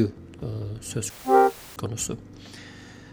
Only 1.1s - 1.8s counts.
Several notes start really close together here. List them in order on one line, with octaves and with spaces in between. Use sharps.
C4 G4 A#4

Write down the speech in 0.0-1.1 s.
e, söz